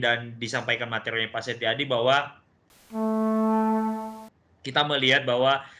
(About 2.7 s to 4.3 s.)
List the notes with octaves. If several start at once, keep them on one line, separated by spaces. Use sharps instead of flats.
A3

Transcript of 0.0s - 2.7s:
dan disampaikan materinya Pak Setiadi bahwa